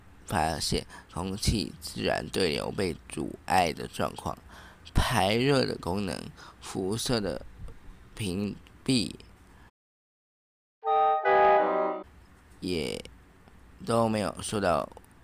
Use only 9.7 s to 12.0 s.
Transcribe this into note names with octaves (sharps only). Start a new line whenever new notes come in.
A4 D#5 G5
G4 B4 D#5 F5 G#5
F#3 G3 C4 D#4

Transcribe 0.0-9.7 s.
发现空气自然对流被阻碍的状况，排热的功能、辐射的屏蔽